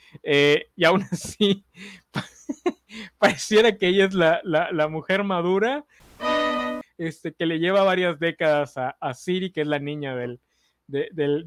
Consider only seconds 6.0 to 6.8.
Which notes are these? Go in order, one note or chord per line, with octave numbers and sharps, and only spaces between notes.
B3 D4 D#5 B5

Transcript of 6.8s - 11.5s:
este, que le lleva varias décadas a, Siri, que es la niña del, del,